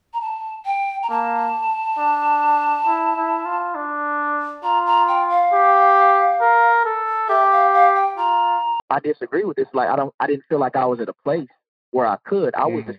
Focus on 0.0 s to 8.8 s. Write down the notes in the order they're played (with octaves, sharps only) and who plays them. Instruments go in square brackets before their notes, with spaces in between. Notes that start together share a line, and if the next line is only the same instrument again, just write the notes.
[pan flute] A#5
A5
G5
A#5
[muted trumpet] A#3 [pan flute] A5
[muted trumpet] D4
E4
E4
F4
D4
[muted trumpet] F4 [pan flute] A#5
[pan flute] A#5
G5
F5
[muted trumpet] G4
A#4
A4
[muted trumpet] G4 [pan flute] E5
[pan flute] F5
F5
G5
[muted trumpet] F4 [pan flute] A#5